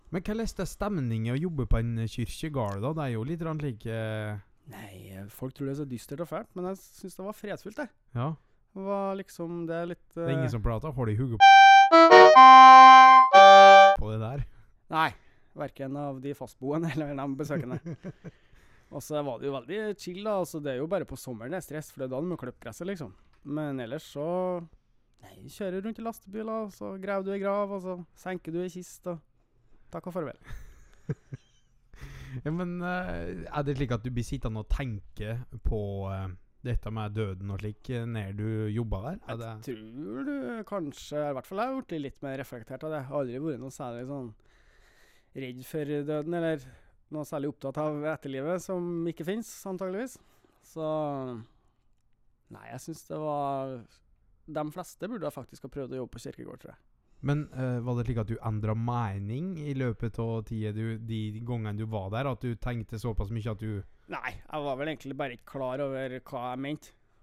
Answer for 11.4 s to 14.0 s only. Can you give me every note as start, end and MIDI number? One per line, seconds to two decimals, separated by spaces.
11.41 11.82 79
11.92 12.05 64
12.11 12.24 66
12.11 12.24 70
12.11 12.24 75
12.24 12.32 75
12.36 13.24 79
12.36 13.24 84
13.34 13.90 74
13.34 13.90 79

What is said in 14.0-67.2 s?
på det der. Nei. Verken av de fastboende eller de besøkende. Og så var det jo veldig chill, da. Altså, det er jo bare på sommeren det er stress, for det er da du må klippe gresset, liksom. Men ellers så Nei, kjører rundt i lastebiler, så graver du ei grav, og så senker du ei kiste, takk og farvel. Ja, men eh, er det slik at du blir sittende og tenke på eh, dette med døden og slik eh, når du jobber der? Er Jeg tror du kanskje I hvert fall jeg har blitt litt mer reflektert av det. Jeg har aldri vært noe særlig sånn redd for døden, eller noe særlig opptatt av etterlivet, som ikke fins, antageligvis. Så Nei, jeg syns det var De fleste burde faktisk ha prøvd å jobbe på kirkegård, tror jeg. Men uh, var det slik at du endra mening i løpet av tida du, de gangene du var der? At du tenkte såpass mye at du Nei, jeg var vel egentlig bare ikke klar over hva jeg mente.